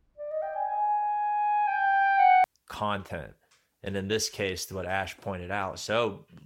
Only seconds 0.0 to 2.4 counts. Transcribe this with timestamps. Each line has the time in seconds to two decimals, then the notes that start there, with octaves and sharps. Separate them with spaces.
0.18 D5
0.31 D#5
0.43 G5
0.55 G#5
0.68 G#5
1.67 G5
2.18 F#5